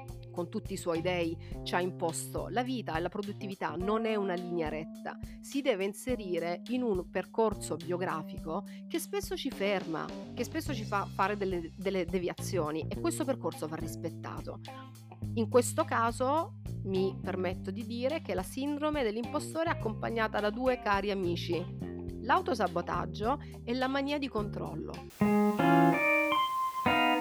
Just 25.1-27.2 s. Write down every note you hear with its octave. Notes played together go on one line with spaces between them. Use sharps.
G#3
E3 C#4 F4
D#4 D5
C6
B3 D#4 F5